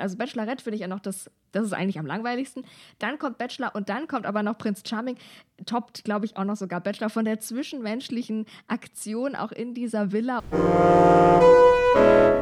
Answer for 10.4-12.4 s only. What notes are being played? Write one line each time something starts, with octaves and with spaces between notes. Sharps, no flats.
G2 D#3 F3
B4
B2 G#3 C#4 D4 E4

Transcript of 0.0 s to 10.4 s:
Also Bachelorette finde ich ja noch das, das ist eigentlich am langweiligsten. Dann kommt Bachelor und dann kommt aber noch Prinz Charming. Toppt, glaube ich, auch noch sogar Bachelor von der zwischenmenschlichen Aktion auch in dieser Villa